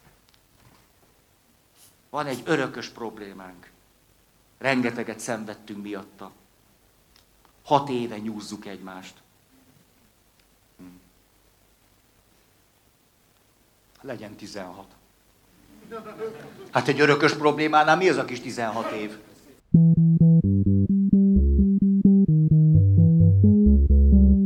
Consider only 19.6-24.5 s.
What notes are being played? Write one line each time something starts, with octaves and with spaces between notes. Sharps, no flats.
E3
E3
E3
G2
G2
G3
G3
C#2
G3
G3
G3
D#3
D#3
G2
E3
G2
G#3
C#2
C#2
G3